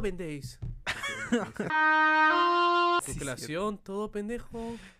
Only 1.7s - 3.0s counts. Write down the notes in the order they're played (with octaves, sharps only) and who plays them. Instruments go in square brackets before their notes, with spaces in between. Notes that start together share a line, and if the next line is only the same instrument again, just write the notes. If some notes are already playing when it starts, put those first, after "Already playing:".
Already playing: [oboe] D#4
F4